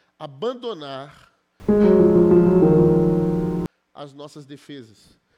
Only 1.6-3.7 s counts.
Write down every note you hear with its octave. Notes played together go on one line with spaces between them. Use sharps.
G#3
F#3
F3
F3
F3
F#3
D#3
F3